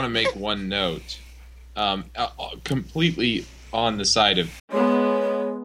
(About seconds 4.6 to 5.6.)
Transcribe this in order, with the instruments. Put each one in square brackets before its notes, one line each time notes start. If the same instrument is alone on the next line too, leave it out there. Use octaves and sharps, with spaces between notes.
[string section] G#3 B3 [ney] C#5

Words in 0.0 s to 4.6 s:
to make one note, um, uh, uh, completely on the side of